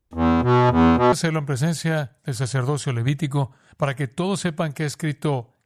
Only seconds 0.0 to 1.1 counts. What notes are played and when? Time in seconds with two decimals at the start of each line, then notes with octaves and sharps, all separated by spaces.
0.14 E2
0.42 B2
0.69 E2
0.96 B2